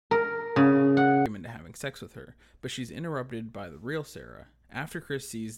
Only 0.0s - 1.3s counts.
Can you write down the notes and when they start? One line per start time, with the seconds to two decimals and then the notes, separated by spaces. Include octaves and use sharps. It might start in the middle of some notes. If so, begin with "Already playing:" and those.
0.11 A#4
0.56 C#3
0.97 F#5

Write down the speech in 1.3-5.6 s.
him into having sex with her, but she's interrupted by the real Sarah. After Chris sees